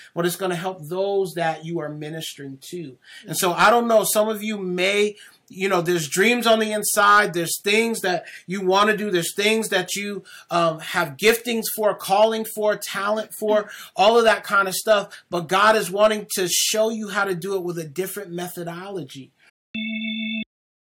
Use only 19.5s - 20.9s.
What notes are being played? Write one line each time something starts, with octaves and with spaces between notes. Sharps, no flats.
A3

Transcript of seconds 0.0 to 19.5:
but it's going to help those that you are ministering to. And so I don't know. Some of you may, you know, there's dreams on the inside. There's things that you want to do. There's things that you um, have giftings for, calling for, talent for, all of that kind of stuff. But God is wanting to show you how to do it with a different methodology,